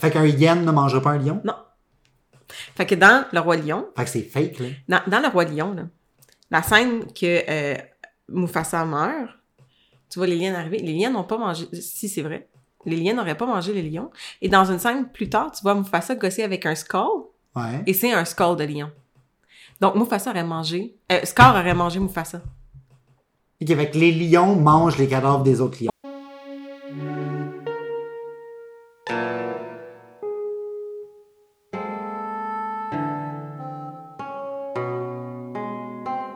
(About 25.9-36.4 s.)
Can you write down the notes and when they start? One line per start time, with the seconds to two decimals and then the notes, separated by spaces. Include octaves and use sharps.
26.04 C#4
26.88 D3 F#4
27.66 A#4
29.07 A#2 E3 F#3 B4 A5
30.23 G#4
31.73 G#3 A#3 C4 A4
32.92 D3 E3
33.58 C4
34.19 C#4
34.75 B2
35.55 G#3
36.06 C4